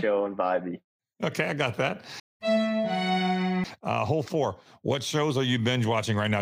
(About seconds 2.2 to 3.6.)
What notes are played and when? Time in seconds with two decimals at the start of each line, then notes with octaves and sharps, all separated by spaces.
2.44 A3 E5
2.88 F#3 F#5